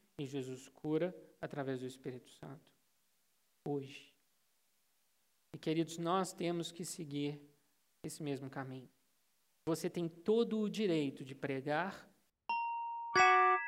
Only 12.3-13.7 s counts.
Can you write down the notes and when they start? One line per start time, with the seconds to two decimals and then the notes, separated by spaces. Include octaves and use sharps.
12.49 A#5
13.16 F#4 F#5 D6 G#6 B6 E7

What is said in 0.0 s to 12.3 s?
e Jesus cura através do Espírito Santo. Hoje. E queridos, nós temos que seguir esse mesmo caminho. Você tem todo o direito de pregar,